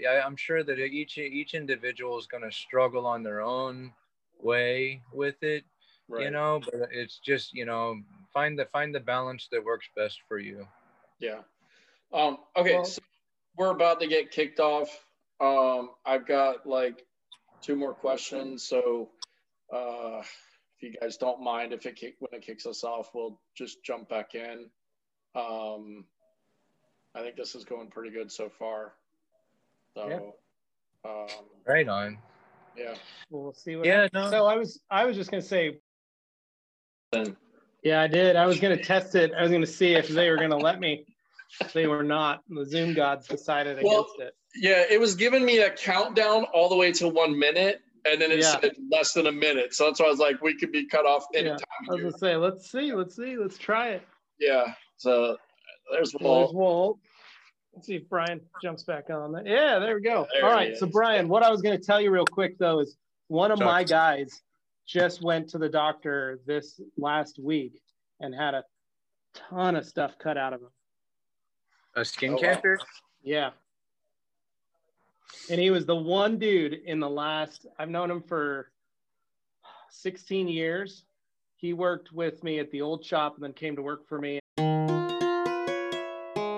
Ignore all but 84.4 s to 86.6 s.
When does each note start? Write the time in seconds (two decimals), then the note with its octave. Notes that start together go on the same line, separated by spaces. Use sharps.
84.58 D#3
84.88 F4
85.09 A#5
85.21 F4
85.46 B4
85.67 C#5
85.92 E5
86.36 G#3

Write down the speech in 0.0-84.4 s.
I, I'm sure that each each individual is going to struggle on their own way with it. Right. You know, but it's just you know find the find the balance that works best for you. Yeah. Um, okay, well, so we're about to get kicked off. Um, I've got like two more questions, so uh, if you guys don't mind, if it kick, when it kicks us off, we'll just jump back in. Um, I think this is going pretty good so far. So, yeah. um, right on. Yeah. We'll see what. Yeah. No. So I was I was just gonna say. Yeah, I did. I was going to test it. I was going to see if they were going to let me. They were not. The Zoom gods decided well, against it. Yeah, it was giving me a countdown all the way to one minute, and then it yeah. said less than a minute. So that's why I was like, we could be cut off anytime. Yeah. I was going to say, let's see, let's see, let's try it. Yeah. So there's Walt. There's Walt. Let's see if Brian jumps back on. Yeah, there we go. There all right. So Brian, what I was going to tell you real quick though is one of my guys just went to the doctor this last week and had a ton of stuff cut out of him. A skin oh, cancer? Wow. Yeah. And he was the one dude in the last, I've known him for 16 years. He worked with me at the old shop and then came to work for me.